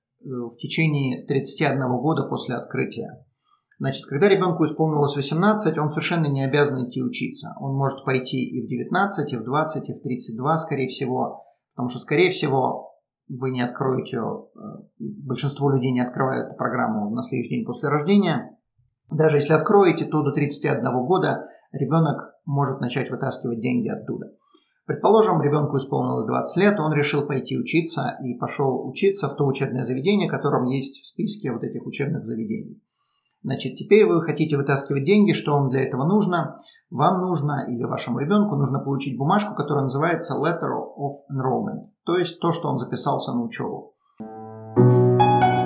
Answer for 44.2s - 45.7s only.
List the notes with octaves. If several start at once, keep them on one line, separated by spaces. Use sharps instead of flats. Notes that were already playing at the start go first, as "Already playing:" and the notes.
Already playing: A2
B2 F#3
G#5
F#5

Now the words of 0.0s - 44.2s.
в течение 31 года после открытия. Значит, когда ребенку исполнилось 18, он совершенно не обязан идти учиться. Он может пойти и в 19, и в 20, и в 32, скорее всего. Потому что, скорее всего, вы не откроете, э, большинство людей не открывают программу на следующий день после рождения. Даже если откроете, то до 31 года ребенок может начать вытаскивать деньги оттуда. Предположим, ребенку исполнилось 20 лет, он решил пойти учиться и пошел учиться в то учебное заведение, которым есть в списке вот этих учебных заведений. Значит, теперь вы хотите вытаскивать деньги, что вам для этого нужно? Вам нужно или вашему ребенку нужно получить бумажку, которая называется Letter of Enrollment, то есть то, что он записался на учебу.